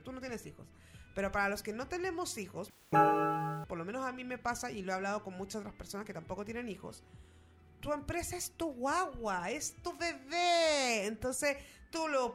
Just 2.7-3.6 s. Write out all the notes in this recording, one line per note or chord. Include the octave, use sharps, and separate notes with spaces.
D#3 G#4 D5 G#5 E6 F#6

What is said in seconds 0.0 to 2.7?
tú no tienes hijos, pero para los que no tenemos hijos,